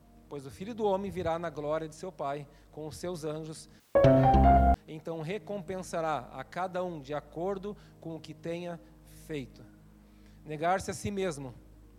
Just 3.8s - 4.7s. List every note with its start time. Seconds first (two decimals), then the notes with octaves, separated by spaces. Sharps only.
3.95 C#5
4.04 C3 E5
4.23 G5
4.34 C2
4.44 F5
4.56 F5